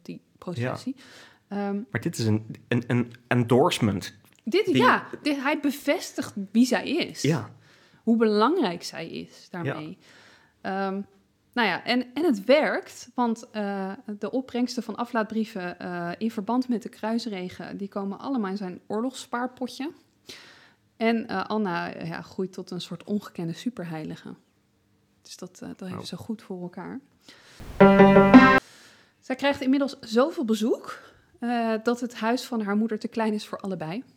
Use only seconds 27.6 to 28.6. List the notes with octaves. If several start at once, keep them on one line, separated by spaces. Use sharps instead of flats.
G3
G3
G3
C4